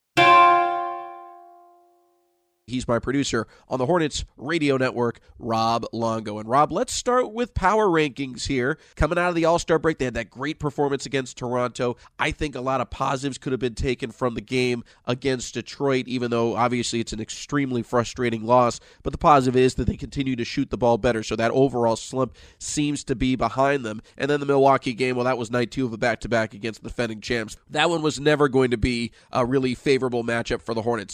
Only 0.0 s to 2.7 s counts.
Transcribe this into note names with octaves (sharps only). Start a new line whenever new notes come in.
F4 C#5 G5 A5